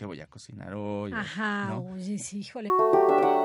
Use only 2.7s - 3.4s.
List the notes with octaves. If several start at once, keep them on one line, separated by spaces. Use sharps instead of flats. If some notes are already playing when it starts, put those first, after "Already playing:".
Already playing: F#4
A3
F#3 G4
D4 E5
F#3 F#5 G5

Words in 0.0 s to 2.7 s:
voy a cocinar hoy. Ajá, sí, híjole,